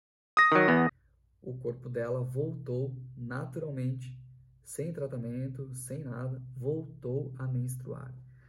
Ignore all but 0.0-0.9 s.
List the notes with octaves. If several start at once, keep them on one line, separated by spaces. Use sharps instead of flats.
D#6 A#6
D#3 F#3
E2 B3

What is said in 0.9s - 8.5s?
o corpo dela voltou naturalmente, sem tratamento, sem nada, voltou a menstruar.